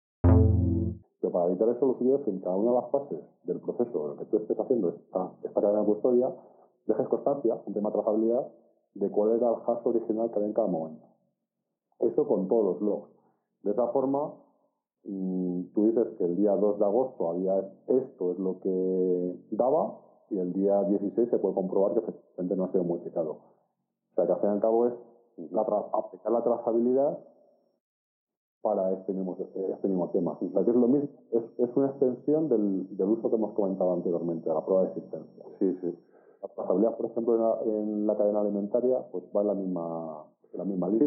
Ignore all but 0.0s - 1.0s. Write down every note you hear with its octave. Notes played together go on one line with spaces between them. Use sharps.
F2 A2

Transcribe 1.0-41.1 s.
Pero para evitar eso, lo suyo es que en cada una de las fases del proceso en el que tú estés haciendo esta, esta cadena de custodia, dejes constancia, un tema de trazabilidad, de cuál era el hash original que había en cada momento. Eso con todos los logs. De esa forma, mm, tú dices que el día 2 de agosto había esto es lo que daba y el día 16 se puede comprobar que efectivamente no ha sido modificado. O sea que al fin y al cabo es la aplicar la trazabilidad para este mismo, este mismo tema. O sea que es lo mismo, es, es una extensión del, del, uso que hemos comentado anteriormente, de la prueba de existencia. Sí, sí. La trazabilidad, por ejemplo, en la, en la cadena alimentaria, pues va en la misma la misma línea.